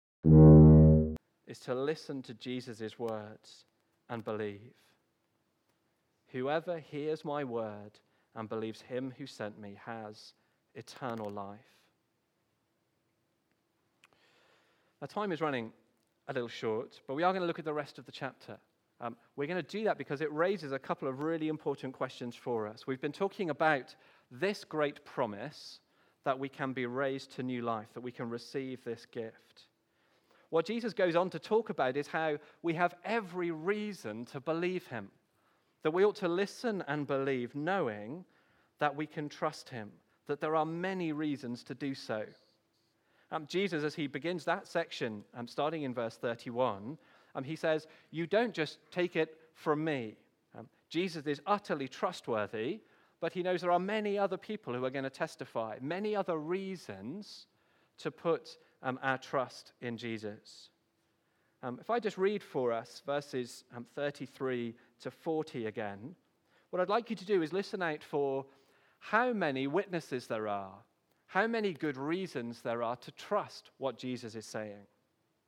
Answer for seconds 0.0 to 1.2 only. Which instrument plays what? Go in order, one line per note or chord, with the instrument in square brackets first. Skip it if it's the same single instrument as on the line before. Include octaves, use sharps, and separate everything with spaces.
[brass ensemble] D#2